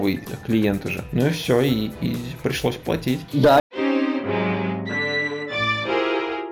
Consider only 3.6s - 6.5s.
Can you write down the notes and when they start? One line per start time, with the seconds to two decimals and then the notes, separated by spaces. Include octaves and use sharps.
3.73 C4 C#4 D#4 G4 C5
4.22 C#2 G#2 C3 F#3 G#3
4.87 D3 B6
5.51 A1 D5 D6 A6
5.87 E4 F4 G4 G#4 A#4 C5